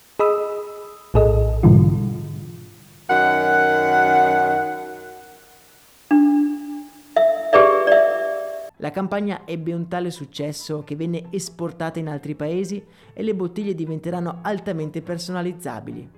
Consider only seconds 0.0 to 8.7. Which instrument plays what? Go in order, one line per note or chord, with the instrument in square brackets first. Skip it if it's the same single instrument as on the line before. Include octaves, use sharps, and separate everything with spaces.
[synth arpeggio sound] G#4 D#5 B5 D#6 E6
A#1 A2 G#4 A4 D#5
G#2 B2 D3 E3 G3 F4
[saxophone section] F#2 D#3 F#5
[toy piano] D4
E5
G4 G#4 B4 D5 E5
D5 E5